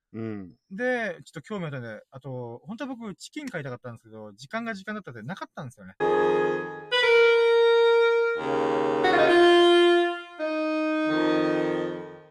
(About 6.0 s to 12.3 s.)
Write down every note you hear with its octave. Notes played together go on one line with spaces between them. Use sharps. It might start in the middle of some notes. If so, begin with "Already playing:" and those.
Already playing: F2 D#3 G#4
B4
A#4
D#2 C#3
F#4
F4
D#4
F4
D#4
F2 D#3